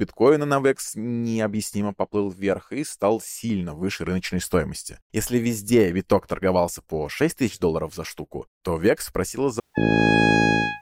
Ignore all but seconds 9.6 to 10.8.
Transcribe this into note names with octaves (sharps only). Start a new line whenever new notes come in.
A1 G#5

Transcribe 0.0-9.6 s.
биткоина на Векс необъяснимо поплыл вверх и стал сильно выше рыночной стоимости. Если везде виток торговался по 6 тысяч долларов за штуку, то Векс просила за